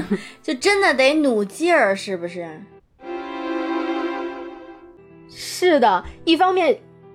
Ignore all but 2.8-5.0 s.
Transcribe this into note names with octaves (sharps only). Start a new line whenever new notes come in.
C#4 E4 F4 G4 C5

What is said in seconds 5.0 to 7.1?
是的，一方面，